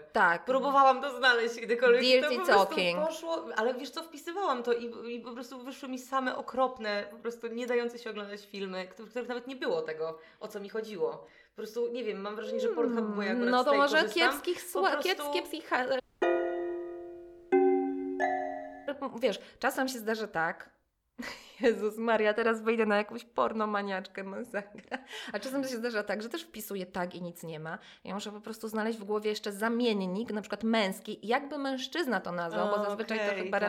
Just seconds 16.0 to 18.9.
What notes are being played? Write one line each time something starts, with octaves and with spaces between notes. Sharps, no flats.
F4 A4 C5 E5 F5
C#4 F#4
D#5 F5 F#5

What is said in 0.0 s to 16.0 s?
Tak. Próbowałam to znaleźć kiedykolwiek. Dirty to talking. poszło, ale wiesz co, wpisywałam to i, i po prostu wyszły mi same okropne, po prostu nie dające się oglądać filmy, w których nawet nie było tego, o co mi chodziło. Po prostu, nie wiem, mam wrażenie, że Pornhub, bo ja akurat No to może kiepskich, prostu- kiep- kiepskich,